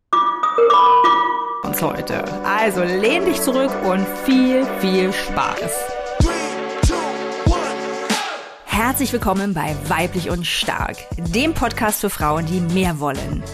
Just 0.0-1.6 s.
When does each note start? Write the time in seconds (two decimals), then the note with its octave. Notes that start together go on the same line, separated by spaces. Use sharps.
0.13 F4 D6
0.43 D#6
0.58 A#4
0.70 D6
0.74 B5
1.04 F4 D6